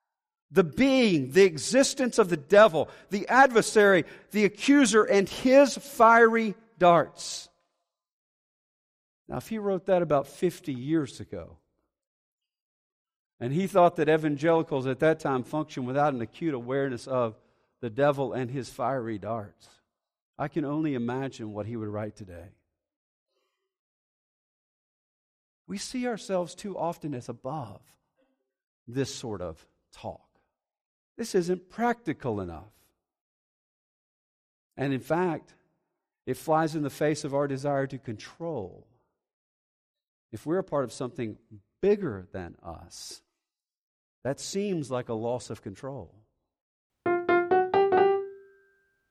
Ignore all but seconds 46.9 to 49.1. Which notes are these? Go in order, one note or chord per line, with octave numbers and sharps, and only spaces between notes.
F4
F4
F#4
G4
F#4
G4